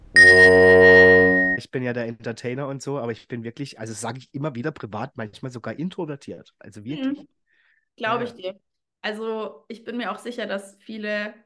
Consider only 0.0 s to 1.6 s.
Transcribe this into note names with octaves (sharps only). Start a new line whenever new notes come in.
F#2 A#6